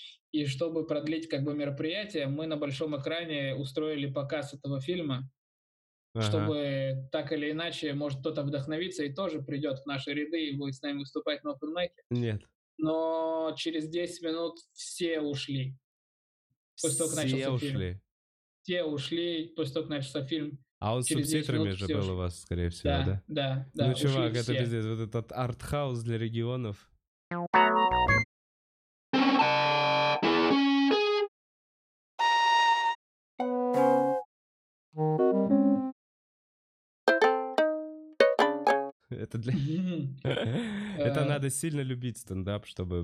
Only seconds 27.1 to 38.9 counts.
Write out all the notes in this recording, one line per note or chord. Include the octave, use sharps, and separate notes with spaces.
F3
F#3 A3 B3 F#4 A#5
A#5
B1 A#5
E2 A2 C#5 C7
C4 C#4
F#5 A5
E4 G#4
C#4
G#4
A#5
B3 C#5 F#5
C#3 C#4 C5 F#5 G#5
D#3
C4 F#4 A#4 D#5
G3
G#3 C4 C#4 C#5
E4 C5
C4 A4
D#4
B4 C#5 D#5
C#3 D4 B5
C#3 C#5 G#5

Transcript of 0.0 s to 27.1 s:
И чтобы продлить как бы мероприятие, мы на большом экране устроили показ этого фильма, ага. чтобы так или иначе, может кто-то вдохновиться и тоже придет в наши ряды и будет с нами выступать на open mic. Нет. Но через 10 минут все ушли. После того, как начался ушли. фильм. Все ушли после того, как начался фильм. А он с субтитрами же был ушли. у вас, скорее всего, да? Да, да, да. Ну, чувак, это пиздец. Вот этот артхаус для регионов.